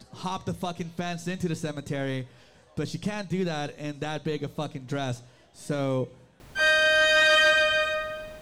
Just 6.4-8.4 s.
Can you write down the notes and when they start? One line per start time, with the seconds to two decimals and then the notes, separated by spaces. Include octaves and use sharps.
6.57 D#5 G6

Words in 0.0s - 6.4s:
hopped the fucking fence into the cemetery. But she can't do that in that big a fucking dress. So